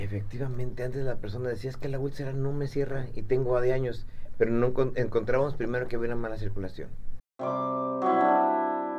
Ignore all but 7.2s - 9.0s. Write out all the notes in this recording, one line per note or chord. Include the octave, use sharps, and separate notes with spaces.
C3 G3 D6
F#3 G3 E4
G3 D4